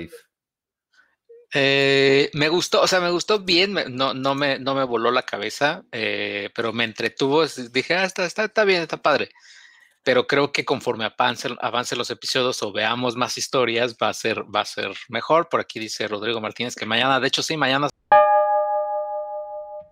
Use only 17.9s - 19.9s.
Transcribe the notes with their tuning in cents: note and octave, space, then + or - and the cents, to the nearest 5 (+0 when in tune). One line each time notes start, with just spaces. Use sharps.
D5 +45 G#5 +0